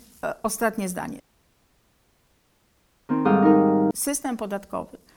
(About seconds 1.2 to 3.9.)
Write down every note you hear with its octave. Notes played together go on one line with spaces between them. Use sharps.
D#3 C4
G#2 G3 A4 F5 G5 D#6
D#4 A#4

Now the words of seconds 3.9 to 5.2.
System podatkowy